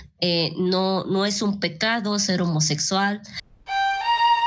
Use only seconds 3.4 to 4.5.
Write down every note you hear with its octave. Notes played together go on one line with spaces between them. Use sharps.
G5
A#5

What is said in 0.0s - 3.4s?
eh, no, no es un pecado ser homosexual,